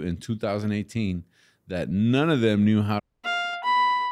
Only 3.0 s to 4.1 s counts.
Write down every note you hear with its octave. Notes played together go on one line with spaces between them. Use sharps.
F5
B5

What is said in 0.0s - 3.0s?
in 2018 that none of them knew how